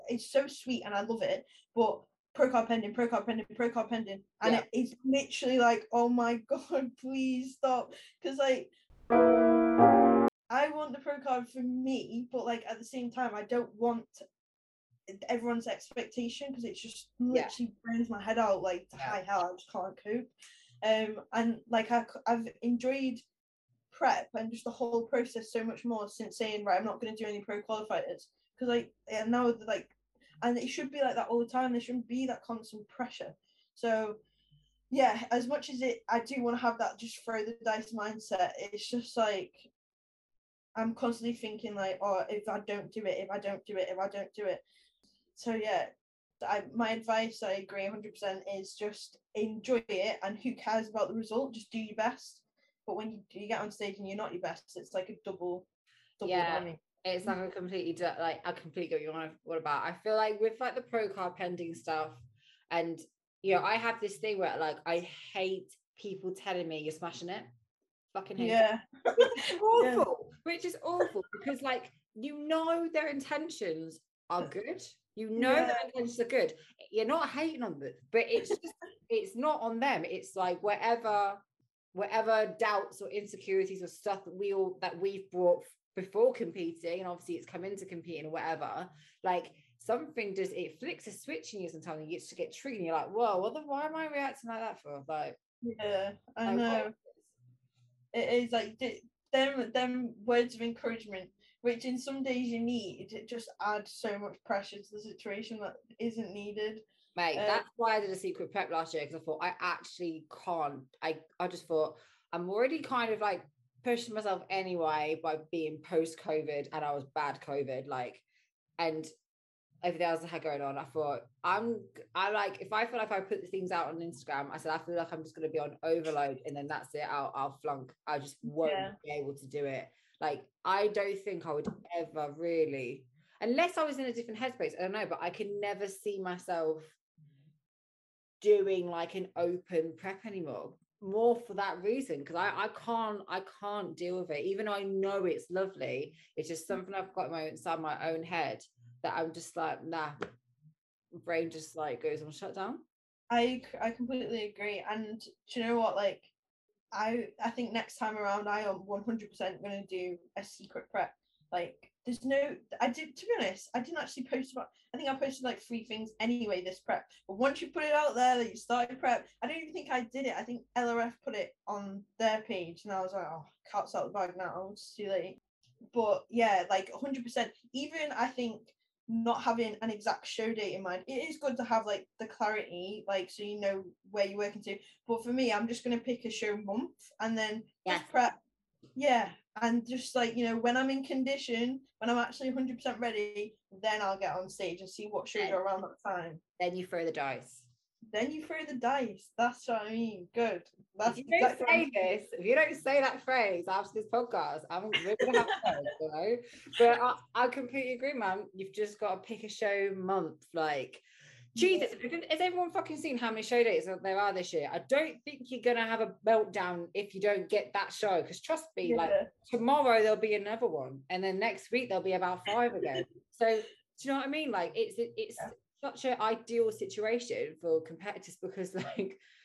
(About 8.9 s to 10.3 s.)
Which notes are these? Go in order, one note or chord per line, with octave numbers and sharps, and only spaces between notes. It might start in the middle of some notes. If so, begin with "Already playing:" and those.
A#3 E4 B4
A#2 A#3 C#4 G4